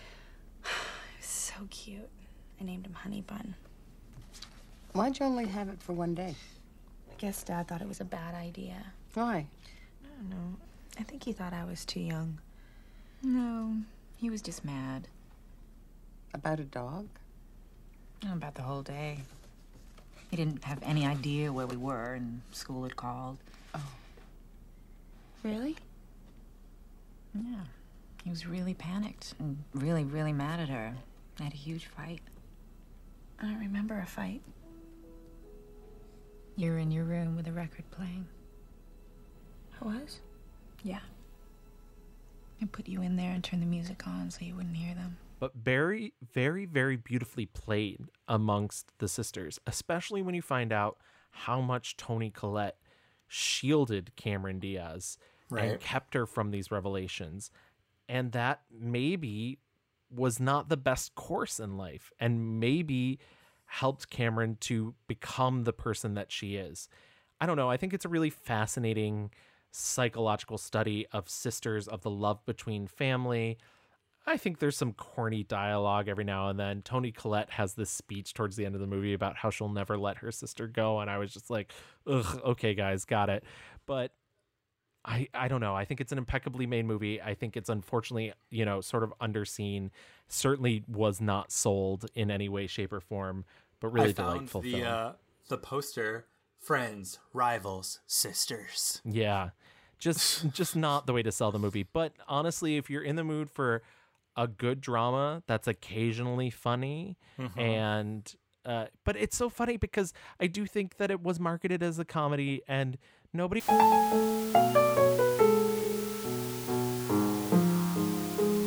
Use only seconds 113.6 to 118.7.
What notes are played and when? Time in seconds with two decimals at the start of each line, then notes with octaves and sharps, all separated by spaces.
113.68 A3 G#5
113.80 A5
113.92 G#5
114.12 A3
114.54 B2 F5
114.75 D5
114.97 B2 C#5
115.19 B4
115.39 G#3 A4
115.82 G#3
116.24 B2
116.68 B2
117.09 G#2
117.52 F3
117.96 G#2
118.38 G#3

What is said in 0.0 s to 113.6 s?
so cute. I named him Honey Bun. Why'd you only have it for one day? I guess Dad thought it was a bad idea. Why? I don't know. I think he thought I was too young. No, he was just mad. About a dog? Oh, about the whole day. He didn't have any idea where we were, and school had called. Oh. Really? Yeah. He was really panicked and really, really mad at her. They had a huge fight. I don't remember a fight. You were in your room with a record playing. I was? Yeah. I put you in there and turn the music on so you wouldn't hear them. but very, very, very beautifully played amongst the sisters, especially when you find out how much Toni Collette shielded Cameron Diaz Right. and kept her from these revelations. And that maybe was not the best course in life and maybe helped Cameron to become the person that she is. I don't know. I think it's a really fascinating psychological study of sisters, of the love between family. I think there's some corny dialogue every now and then. Toni Collette has this speech towards the end of the movie about how she'll never let her sister go. And I was just like, ugh, okay, guys, got it. But I, I don't know. I think it's an impeccably made movie. I think it's unfortunately, you know, sort of underseen. Certainly was not sold in any way, shape, or form, but really I found delightful the film. uh, the poster. Friends, rivals, sisters. Yeah. Just just not the way to sell the movie. But honestly, if you're in the mood for a good drama that's occasionally funny Mhm. and uh, but it's so funny because I do think that it was marketed as a comedy and nobody